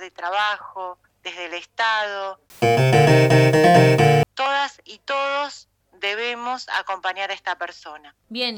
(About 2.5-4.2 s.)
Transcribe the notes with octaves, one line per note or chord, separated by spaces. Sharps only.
A#2
C3
A#2 D3
C3 D#3
C3 D#3
D#3
F3
C3 D#3
A#2 D3